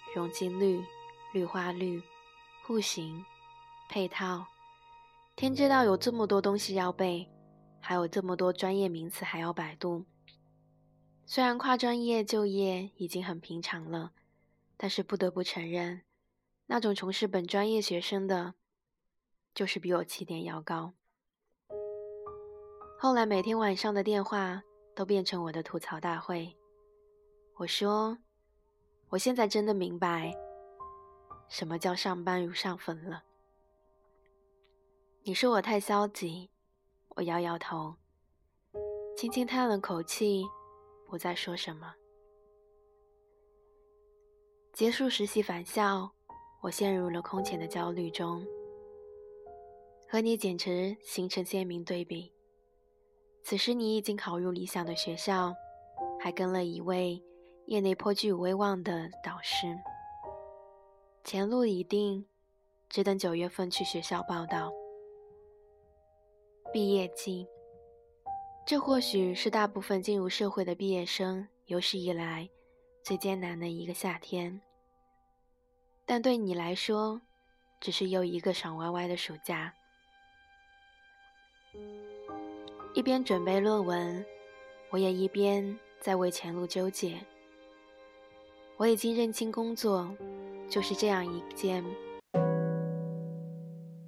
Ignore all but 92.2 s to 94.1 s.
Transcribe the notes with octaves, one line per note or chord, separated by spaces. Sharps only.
E3 G3 B4 C#5 F#5